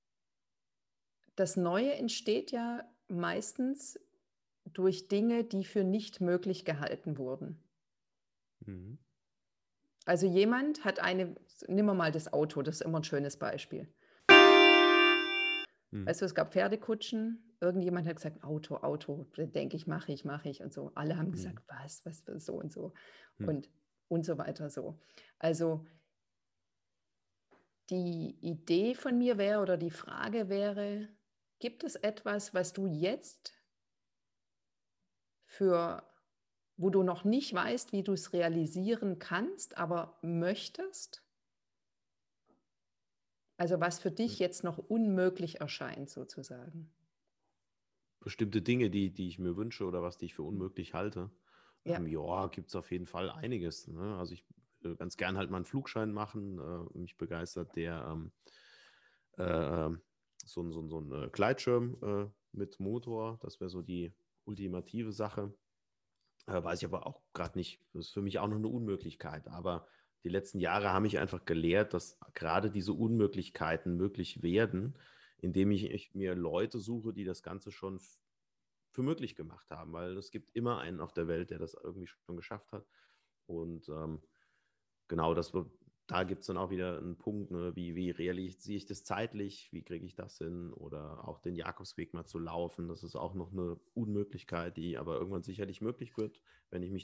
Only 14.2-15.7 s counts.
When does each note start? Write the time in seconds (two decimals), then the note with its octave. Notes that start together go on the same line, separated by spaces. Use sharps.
14.29 D#4 F4 G4 G6 D7 F7